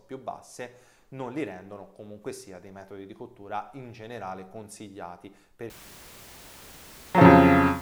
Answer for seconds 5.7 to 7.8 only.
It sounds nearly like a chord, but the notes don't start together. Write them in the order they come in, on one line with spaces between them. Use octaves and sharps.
F#3 F3 C#3 F2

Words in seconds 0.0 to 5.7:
più basse, non li rendono comunque sia dei metodi di cottura in generale consigliati per